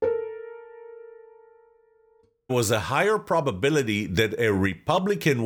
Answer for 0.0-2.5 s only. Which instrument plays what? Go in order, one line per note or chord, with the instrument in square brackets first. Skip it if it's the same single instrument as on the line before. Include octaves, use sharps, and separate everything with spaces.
[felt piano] A4 A#4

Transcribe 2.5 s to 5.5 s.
was a higher probability that a Republican